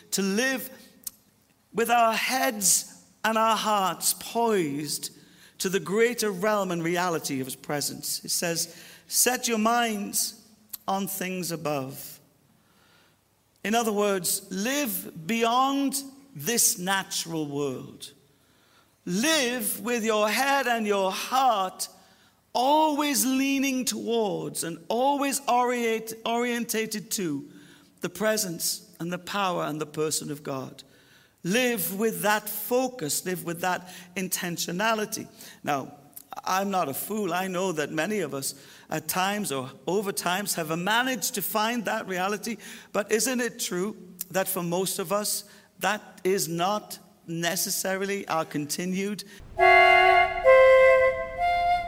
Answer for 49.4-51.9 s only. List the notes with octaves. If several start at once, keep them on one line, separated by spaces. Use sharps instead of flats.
F#4 E5 F5 G#5
C5 E5
F5